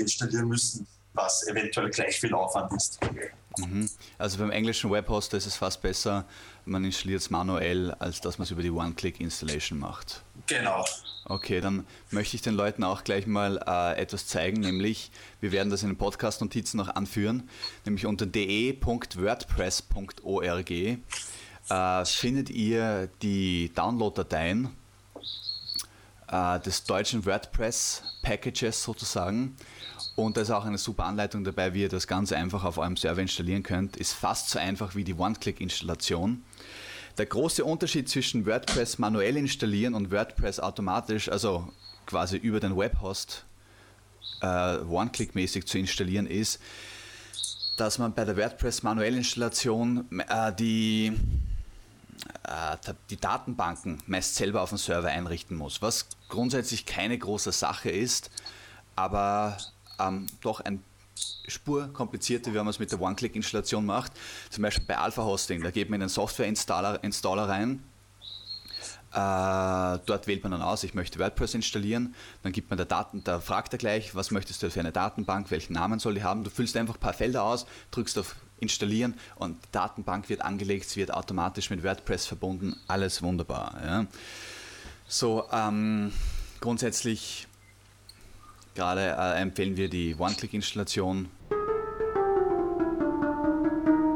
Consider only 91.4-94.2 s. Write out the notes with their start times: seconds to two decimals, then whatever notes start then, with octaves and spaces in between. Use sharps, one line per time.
91.51 G#4
91.68 A4
92.00 A4
92.15 G4
92.36 F#4
92.50 F4
92.59 E4
92.80 E4
93.00 D4
93.22 D4
93.44 D#4
93.64 E4
93.86 D#4